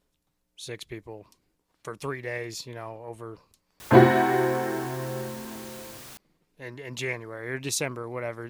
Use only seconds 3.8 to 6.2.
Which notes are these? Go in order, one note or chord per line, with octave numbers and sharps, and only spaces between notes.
C3 A3 C4 E4 F#4